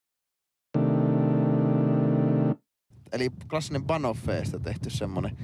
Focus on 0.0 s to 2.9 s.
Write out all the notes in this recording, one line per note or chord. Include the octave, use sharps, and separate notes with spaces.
C3 D#3 A3 D4